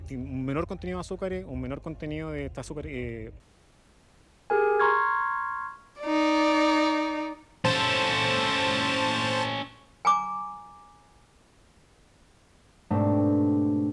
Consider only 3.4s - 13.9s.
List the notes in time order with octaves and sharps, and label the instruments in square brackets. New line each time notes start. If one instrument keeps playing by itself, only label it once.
[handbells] G4 G#4 A#4 G#5
A#5 C6 C#6 F6 G#6
[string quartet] D#4 D5
[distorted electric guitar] C#4 A4 [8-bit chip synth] C5 A5
[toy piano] G#5 A#5 D6
[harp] G#2 B2 A3 C4 D4 G4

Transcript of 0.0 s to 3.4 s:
un menor contenido de azúcares, un menor contenido de azúcar,